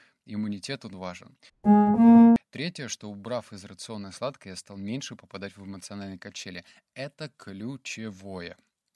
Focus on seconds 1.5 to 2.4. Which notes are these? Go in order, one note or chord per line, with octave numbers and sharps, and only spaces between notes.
G#3
A#3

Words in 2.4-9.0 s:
Третье, что убрав из рациона сладкое, я стал меньше попадать в эмоциональные качели. Это ключевое.